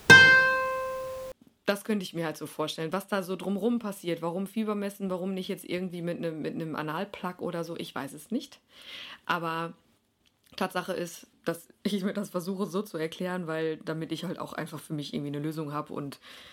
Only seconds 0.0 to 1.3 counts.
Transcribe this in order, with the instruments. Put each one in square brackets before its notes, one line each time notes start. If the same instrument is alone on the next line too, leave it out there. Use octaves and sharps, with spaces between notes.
[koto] C5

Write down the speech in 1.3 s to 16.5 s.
das könnte ich mir halt so vorstellen, was da so drumrum passiert. Warum Fieber messen, warum nicht jetzt irgendwie mit einem mit Analplug oder so, ich weiß es nicht. Aber Tatsache ist, dass ich mir das versuche so zu erklären, weil damit ich halt auch einfach für mich irgendwie eine Lösung habe und